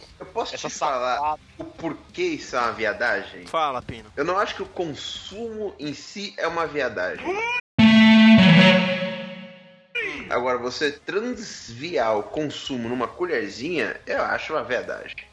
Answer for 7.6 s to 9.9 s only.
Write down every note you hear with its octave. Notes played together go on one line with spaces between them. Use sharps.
A3
F#3
E3
F#3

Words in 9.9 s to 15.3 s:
Agora, você transviar o consumo numa colherzinha, eu acho uma viadagem.